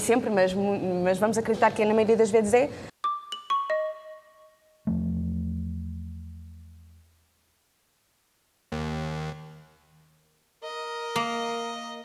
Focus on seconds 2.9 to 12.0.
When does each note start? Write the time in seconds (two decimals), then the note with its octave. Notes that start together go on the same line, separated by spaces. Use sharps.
3.04 D6
3.32 F#7
3.50 C#6
3.70 D#5
4.87 E2 F3 A3
8.72 D#2
10.64 A#4 D#5
11.16 A#3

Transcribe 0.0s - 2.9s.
sempre, mas, mas vamos acreditar que na maioria das vezes é,